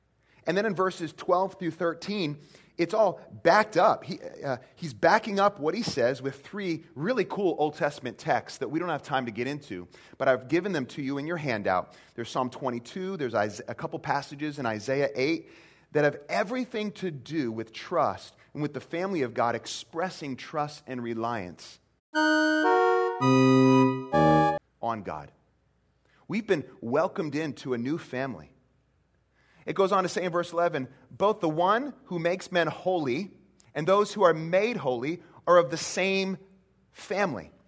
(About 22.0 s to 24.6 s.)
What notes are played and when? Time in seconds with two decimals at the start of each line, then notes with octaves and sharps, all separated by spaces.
22.15 D#4 F#6 G6
22.64 F#4 A#4
23.21 C3 B5 D#6
24.13 D#2 D5 G#5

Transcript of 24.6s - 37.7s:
on God. We've been welcomed into a new family. It goes on to say in verse 11 both the one who makes men holy and those who are made holy are of the same family.